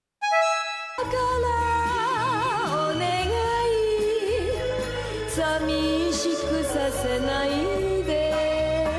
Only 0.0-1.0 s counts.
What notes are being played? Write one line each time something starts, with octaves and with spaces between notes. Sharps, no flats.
G#5
E5
E6